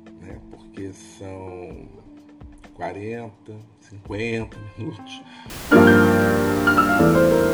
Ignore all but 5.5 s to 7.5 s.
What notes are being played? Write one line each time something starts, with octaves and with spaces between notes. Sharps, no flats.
G2 F3 A#3 D4 F6
G6
F6
E6
F5
E2 E3 A3 D5
C5
A#4